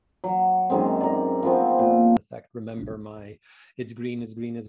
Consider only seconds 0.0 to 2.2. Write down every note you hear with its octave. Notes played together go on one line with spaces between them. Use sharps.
F#3
F#2 D#3 G#3 C4
A#4 D5
F3 B3 C4
A#2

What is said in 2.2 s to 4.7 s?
effect. Remember my it's green it's green it's